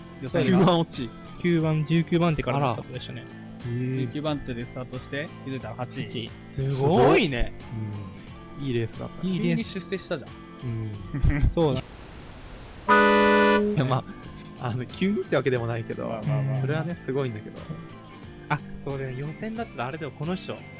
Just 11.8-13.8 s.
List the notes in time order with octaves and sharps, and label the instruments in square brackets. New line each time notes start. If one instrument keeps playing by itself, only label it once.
[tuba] G#3 [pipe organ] D4 B4 [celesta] B5 D#6 F#6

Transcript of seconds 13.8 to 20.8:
いや、まあ、あの、急にってわけでもないけど、まあまあまあそれはね、すごいんだけど。あ、そうだよ。予選だったらあれだよ、この人。